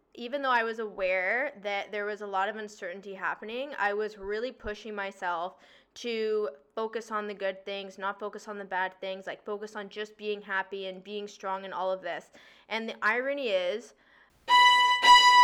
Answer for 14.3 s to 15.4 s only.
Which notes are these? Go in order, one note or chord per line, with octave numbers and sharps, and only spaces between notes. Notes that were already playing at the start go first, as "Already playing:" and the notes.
B5
B5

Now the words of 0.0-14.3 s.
even though I was aware that there was a lot of uncertainty happening, I was really pushing myself to focus on the good things, not focus on the bad things, like focus on just being happy and being strong and all of this. And the irony is,